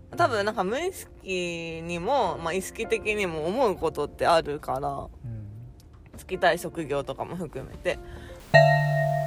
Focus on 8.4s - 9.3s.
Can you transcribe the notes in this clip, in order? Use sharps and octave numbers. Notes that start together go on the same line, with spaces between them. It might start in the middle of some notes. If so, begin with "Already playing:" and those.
D3 E5 F5 A#6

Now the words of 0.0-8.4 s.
多分なんか無意識にも、まあ、意識的にも思うことってあるからうん。つきたい職業とかも含めて。